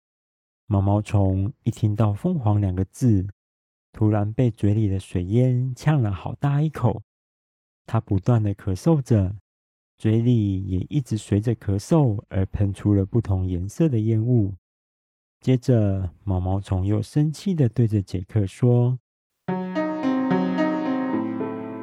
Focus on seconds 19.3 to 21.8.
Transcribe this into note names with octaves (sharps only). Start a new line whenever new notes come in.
F#3
D#4
C4
F#3
D#4
C4
A2
A3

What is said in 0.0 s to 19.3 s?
毛毛虫一听到“凤凰”两个字，突然被嘴里的水烟呛了好大一口，他不断的咳嗽着，嘴里也一直随着咳嗽而喷出了不同颜色的烟雾。接着，毛毛虫又生气的对着杰克说